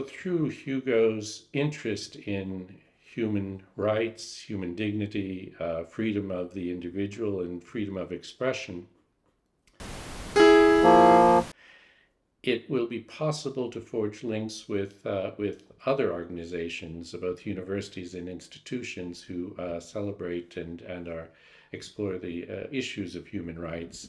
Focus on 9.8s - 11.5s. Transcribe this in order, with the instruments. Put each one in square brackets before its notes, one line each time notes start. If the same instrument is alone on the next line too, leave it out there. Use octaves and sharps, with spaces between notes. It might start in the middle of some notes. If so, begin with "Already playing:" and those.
[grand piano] E4 G#4
[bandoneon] F3 A#3